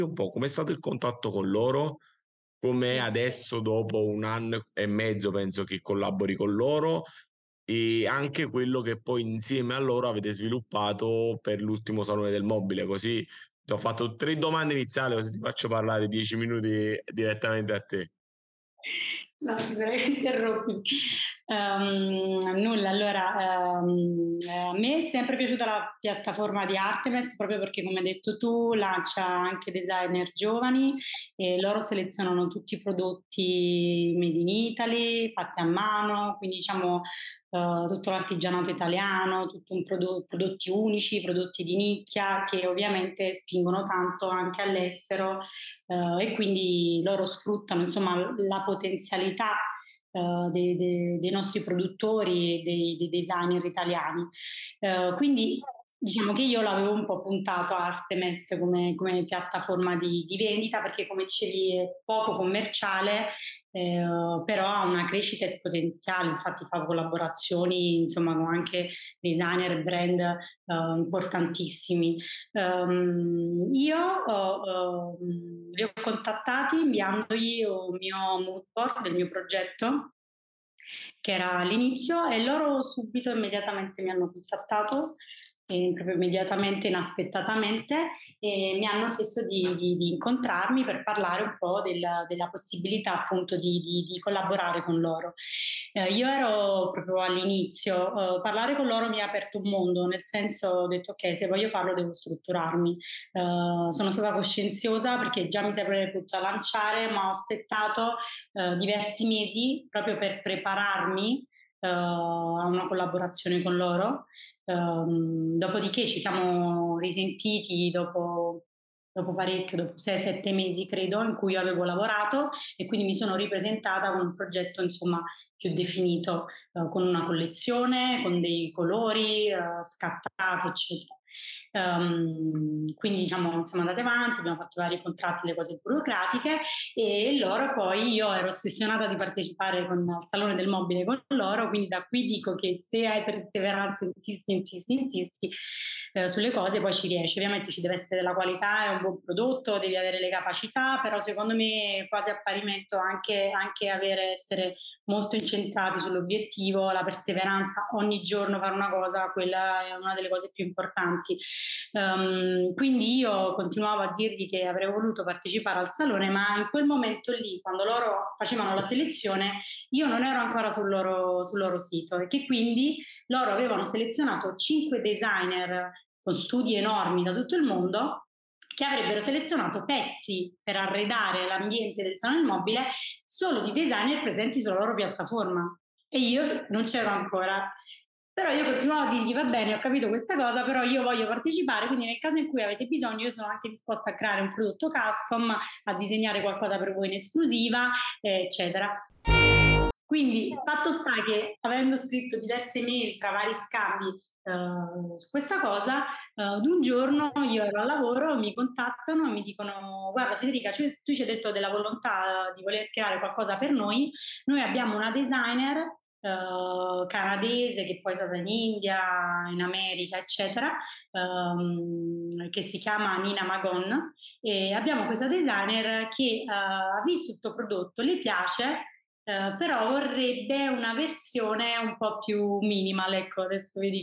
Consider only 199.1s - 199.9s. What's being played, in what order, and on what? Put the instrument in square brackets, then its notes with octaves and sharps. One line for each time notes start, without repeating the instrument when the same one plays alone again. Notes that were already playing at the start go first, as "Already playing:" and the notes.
[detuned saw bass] G#1 [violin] A#4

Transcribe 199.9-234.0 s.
Quindi fatto sta che avendo scritto diverse mail tra vari scambi uh, su questa cosa, ad un giorno io ero al lavoro, mi contattano e mi dicono guarda Federica, tu ci hai detto della volontà di voler creare qualcosa per noi, noi abbiamo una designer Uh, canadese che poi è stata in India, in America, eccetera, um, che si chiama Nina Magon. E abbiamo questa designer che uh, ha visto il tuo prodotto, le piace, uh, però vorrebbe una versione un po' più minimal, ecco, adesso vedi